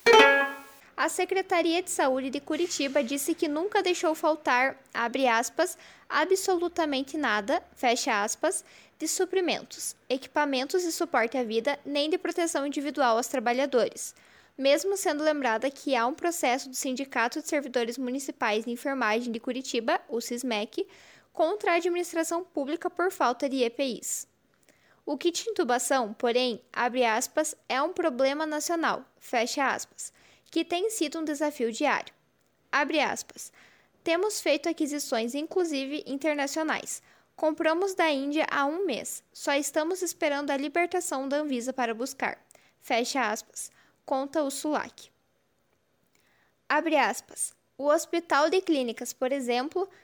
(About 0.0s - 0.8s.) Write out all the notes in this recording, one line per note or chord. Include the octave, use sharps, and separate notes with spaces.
A#4
A4
C#4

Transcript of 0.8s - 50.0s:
a Secretaria de Saúde de Curitiba disse que nunca deixou faltar, aspas, absolutamente nada, aspas, de suprimentos, equipamentos de suporte à vida, nem de proteção individual aos trabalhadores. Mesmo sendo lembrada que há um processo do Sindicato de Servidores Municipais de Enfermagem de Curitiba, o SISMEC, contra a administração pública por falta de EPIs. O kit intubação, porém, abre aspas, é um problema nacional, fecha aspas, que tem sido um desafio diário. Abre aspas. Temos feito aquisições, inclusive internacionais. Compramos da Índia há um mês. Só estamos esperando a libertação da Anvisa para buscar. Fecha aspas. Conta o Sulac. Abre aspas. O Hospital de Clínicas, por exemplo,